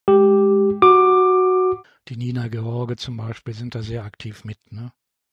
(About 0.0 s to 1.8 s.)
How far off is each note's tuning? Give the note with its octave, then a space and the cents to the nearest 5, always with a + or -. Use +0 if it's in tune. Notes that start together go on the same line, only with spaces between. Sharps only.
G#3 +0 G4 +0
F#4 +0 D6 +15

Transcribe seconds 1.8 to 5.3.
die Nina George zum Beispiel sind da sehr aktiv mit, ne?